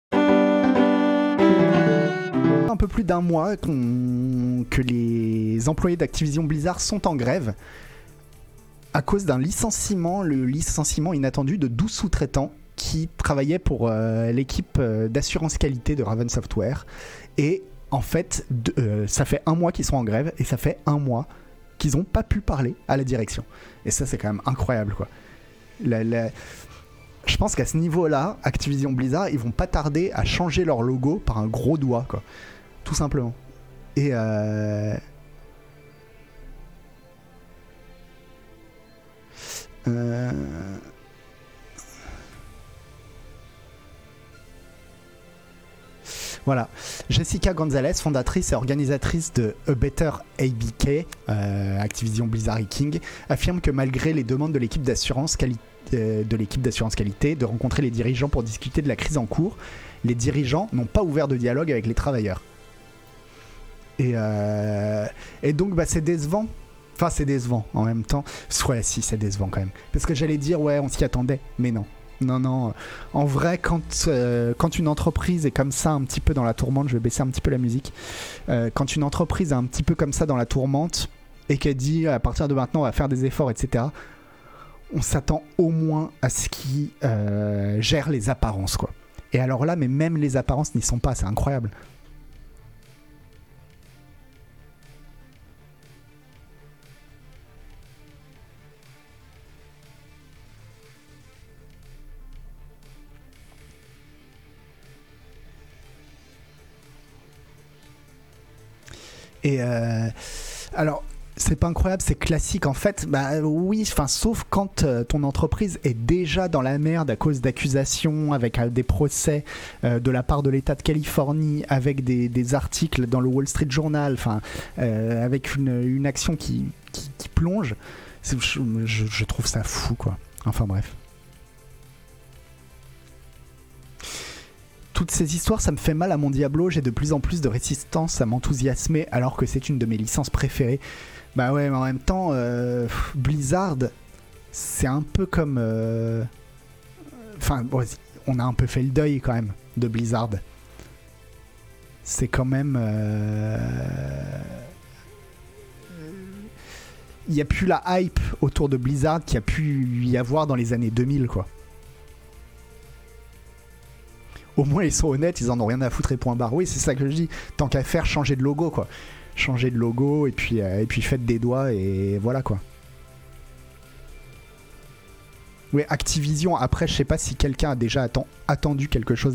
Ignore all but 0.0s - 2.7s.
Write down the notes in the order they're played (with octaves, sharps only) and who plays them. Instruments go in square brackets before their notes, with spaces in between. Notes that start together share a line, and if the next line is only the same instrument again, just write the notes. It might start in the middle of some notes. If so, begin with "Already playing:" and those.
[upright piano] G3 B3 [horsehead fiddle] D4
[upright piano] G3 B3
C4
[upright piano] G3 B3 [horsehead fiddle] D4
[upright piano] G3 [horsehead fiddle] E4
[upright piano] F#3
E3 G3
[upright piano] E3 [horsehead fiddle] F#4
[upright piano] D3
[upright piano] C3 [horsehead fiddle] E4
[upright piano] E3
D3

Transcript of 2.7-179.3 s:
un peu plus d'un mois que les employés d'Activision Blizzard sont en grève à cause d'un licenciement, le licenciement inattendu de 12 sous-traitants qui travaillaient pour euh, l'équipe d'assurance qualité de Raven Software. Et en fait, ça fait un mois qu'ils sont en grève et ça fait un mois qu'ils n'ont pas pu parler à la direction. Et ça, c'est quand même incroyable, quoi. Je pense qu'à ce niveau-là, Activision Blizzard, ils vont pas tarder à changer leur logo par un gros doigt, quoi. Tout simplement. Et euh... Euh... Voilà. Jessica Gonzalez, fondatrice et organisatrice de A Better ABK, euh, Activision Blizzard King, affirme que malgré les demandes de l'équipe d'assurance qualité euh, de l'équipe d'assurance qualité de rencontrer les dirigeants pour discuter de la crise en cours. Les dirigeants n'ont pas ouvert de dialogue avec les travailleurs. Et, euh, et donc, bah, c'est décevant. Enfin, c'est décevant en même temps. Ouais, si, c'est décevant quand même. Parce que j'allais dire, ouais, on s'y attendait, mais non. Non, non. En vrai, quand, euh, quand une entreprise est comme ça, un petit peu dans la tourmente, je vais baisser un petit peu la musique. quand une entreprise est un petit peu comme ça dans la tourmente et qu'elle dit à partir de maintenant on va faire des efforts, etc on s'attend au moins à ce qui euh, gère les apparences, quoi. Et alors là, mais même les apparences n'y sont pas, c'est incroyable. Et euh, alors, c'est pas incroyable, c'est classique en fait. Bah oui, enfin sauf quand euh, ton entreprise est déjà dans la merde à cause d'accusations, avec euh, des procès euh, de la part de l'État de Californie, avec des, articles dans le Wall Street Journal, enfin avec une, action qui qui, plonge. Je trouve ça fou, quoi. Enfin bref. Toutes ces histoires, ça me fait mal à mon Diablo. J'ai de plus en plus de résistance à m'enthousiasmer alors que c'est une de mes licences préférées. Bah ouais, mais en même temps, euh, Blizzard, c'est un peu comme. euh, Enfin, on a un peu fait le deuil quand même de Blizzard. C'est quand même. euh, Il n'y a plus la hype autour de Blizzard qu'il y a pu y avoir dans les années 2000, quoi. Au moins, ils sont honnêtes, ils en ont rien à foutre et point barre. Oui, c'est ça que je dis. Tant qu'à faire, changer de logo, quoi. Changer de logo et puis, euh, et puis faites des doigts et voilà, quoi. Oui, Activision, après, je sais pas si quelqu'un a déjà atten- attendu quelque chose